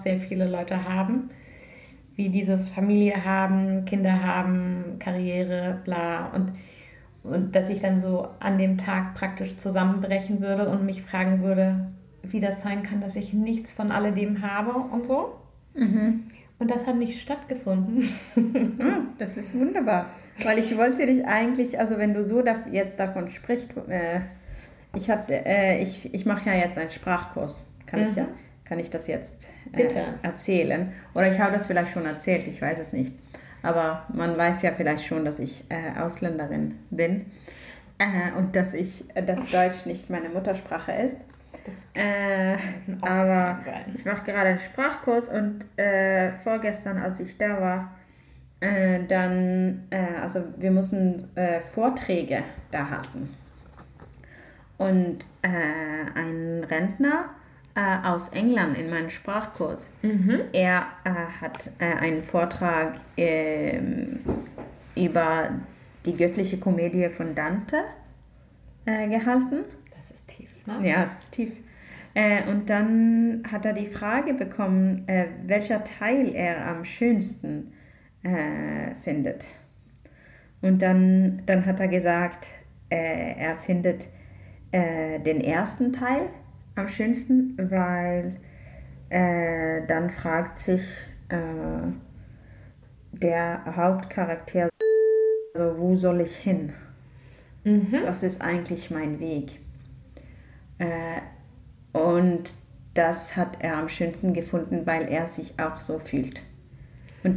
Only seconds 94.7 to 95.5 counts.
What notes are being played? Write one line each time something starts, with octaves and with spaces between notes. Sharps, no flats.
A4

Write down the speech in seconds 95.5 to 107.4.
so, wo soll ich hin? Mhm. Was ist eigentlich mein Weg? Und das hat er am schönsten gefunden, weil er sich auch so fühlt. Und